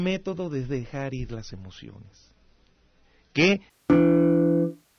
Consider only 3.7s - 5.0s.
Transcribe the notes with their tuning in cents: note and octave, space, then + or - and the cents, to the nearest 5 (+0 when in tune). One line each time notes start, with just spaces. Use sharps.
E3 +40 D4 +0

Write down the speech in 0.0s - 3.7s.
método de dejar ir las emociones que